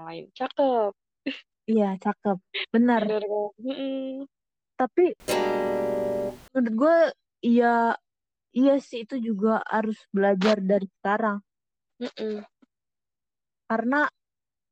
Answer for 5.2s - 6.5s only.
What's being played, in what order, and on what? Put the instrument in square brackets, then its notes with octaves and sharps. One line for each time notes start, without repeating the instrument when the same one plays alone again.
[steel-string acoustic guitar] B2 G3 G#3 A#3 D4